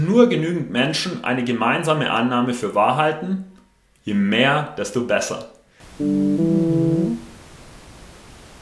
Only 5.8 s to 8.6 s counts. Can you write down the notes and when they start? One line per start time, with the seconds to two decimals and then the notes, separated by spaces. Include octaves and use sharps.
6.00 D3 G3
6.38 E3 G3
6.48 G3
6.58 F#3
6.67 D3
6.77 C#3
6.87 D3
6.97 F#3
7.06 A#3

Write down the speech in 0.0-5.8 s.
nur genügend Menschen eine gemeinsame Annahme für wahr halten. Je mehr, desto besser.